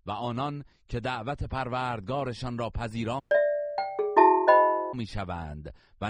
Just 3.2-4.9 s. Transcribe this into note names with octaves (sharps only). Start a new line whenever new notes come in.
D5 E5
G5
G#4
E4 F#4 G#4 E5 A5
C5 D#5 G5 B5